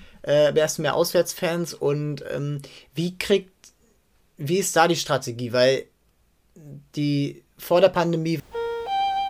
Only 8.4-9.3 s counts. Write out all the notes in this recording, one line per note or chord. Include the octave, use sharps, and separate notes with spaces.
A#4
G5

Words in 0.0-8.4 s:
äh, wärst du mehr Auswärtsfans und ähm, wie kriegt, wie ist da die Strategie? Weil die vor der Pandemie